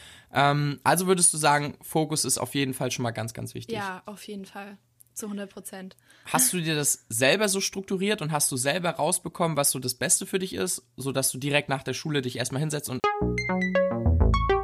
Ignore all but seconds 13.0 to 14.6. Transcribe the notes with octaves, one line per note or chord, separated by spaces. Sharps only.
G#4
B1
C7
F#3
B6
C#5
A#2
E2
A1
C#6
G4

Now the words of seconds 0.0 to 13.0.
Ähm, also würdest du sagen, Fokus ist auf jeden Fall schon mal ganz, ganz wichtig. Ja, auf jeden Fall zu 100 Prozent. Hast du dir das selber so strukturiert und hast du selber rausbekommen, was so das Beste für dich ist, so dass du direkt nach der Schule dich erstmal hinsetzt und